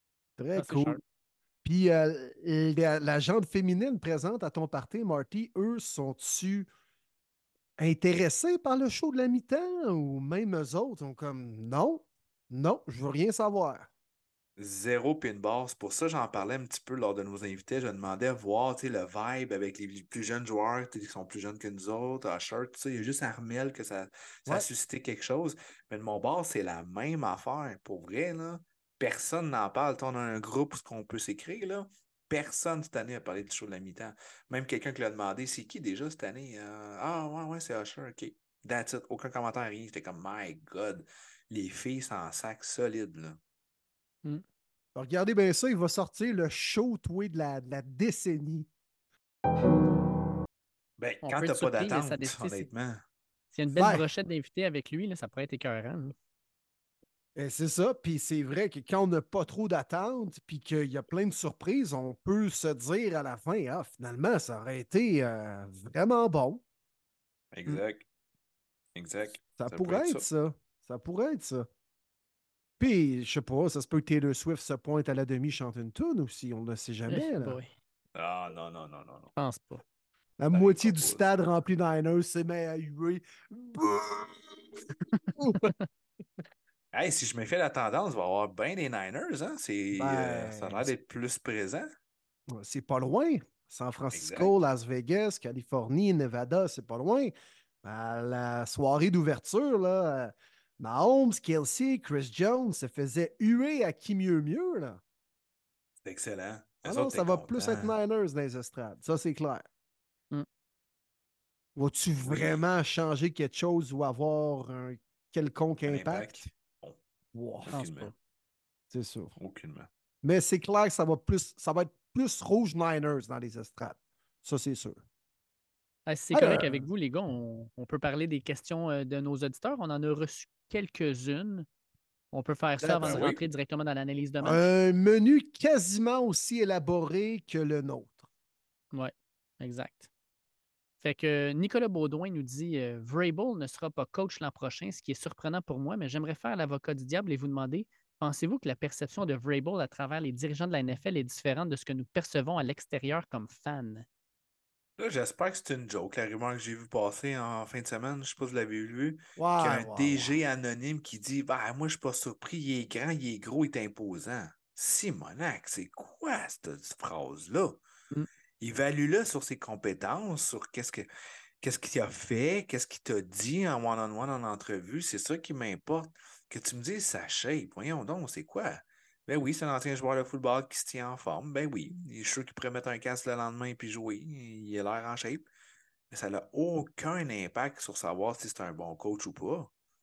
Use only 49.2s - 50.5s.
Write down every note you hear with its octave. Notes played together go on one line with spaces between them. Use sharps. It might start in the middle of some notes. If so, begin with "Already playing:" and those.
E1 G5
D#2 D#3 F#3 B3